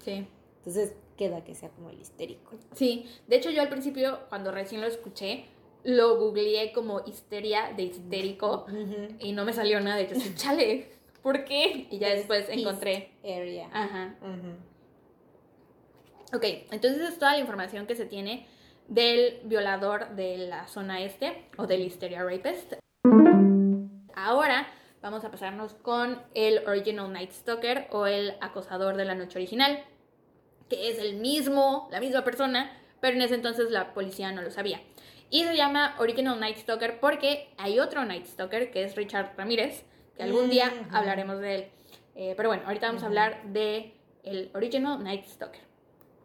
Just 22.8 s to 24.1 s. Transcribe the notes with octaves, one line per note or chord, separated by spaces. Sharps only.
B3
A3
D#4
F4
G3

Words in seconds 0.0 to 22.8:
Sí. Entonces queda que sea como el histérico. Sí, de hecho yo al principio, cuando recién lo escuché, lo googleé como histeria de histérico y no me salió nada. De hecho, chale, ¿por qué? Y ya después encontré. Area. Ajá. Ok, entonces es toda la información que se tiene del violador de la zona este o del Hysteria Rapist.